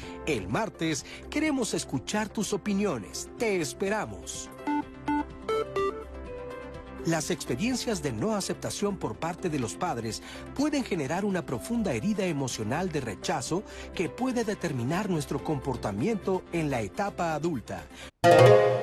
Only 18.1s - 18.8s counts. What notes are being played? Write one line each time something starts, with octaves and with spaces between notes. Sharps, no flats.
F3
D#3
B2
G#3